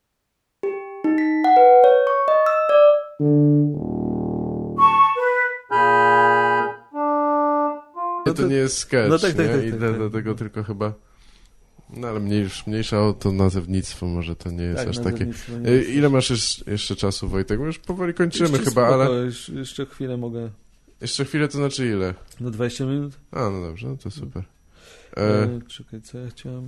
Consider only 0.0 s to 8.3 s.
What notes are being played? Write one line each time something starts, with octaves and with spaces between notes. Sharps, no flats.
G4
D#4
B6
F#5
B4
C#5
C#6
D#5
E6
D5
D3
D#1
A5 C#6
B4
A#2 G#4 G#5 B5 F6 G6
D4
F4